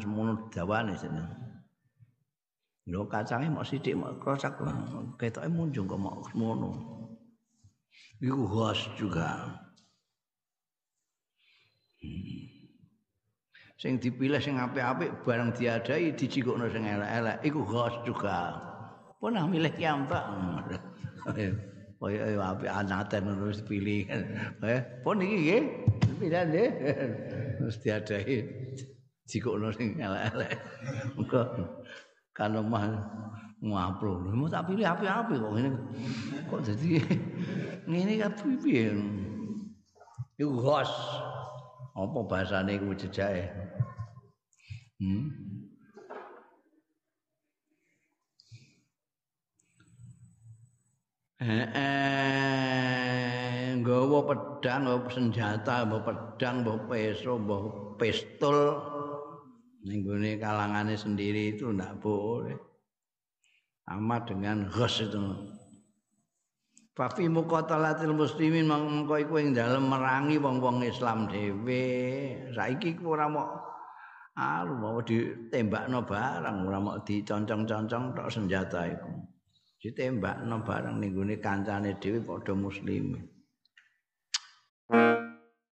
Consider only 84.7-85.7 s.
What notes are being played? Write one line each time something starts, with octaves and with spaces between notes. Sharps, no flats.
A#2 A#3 D#4